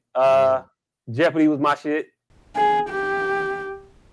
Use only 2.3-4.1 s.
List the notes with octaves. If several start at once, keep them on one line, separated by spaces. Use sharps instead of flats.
G#4
G4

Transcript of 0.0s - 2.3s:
Uh, Jeopardy was my shit.